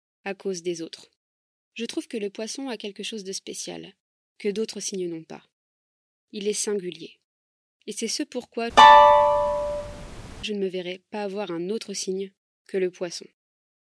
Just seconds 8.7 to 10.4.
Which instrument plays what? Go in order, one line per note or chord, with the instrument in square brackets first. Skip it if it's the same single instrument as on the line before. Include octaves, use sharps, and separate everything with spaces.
[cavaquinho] D5 A5 B5 C#6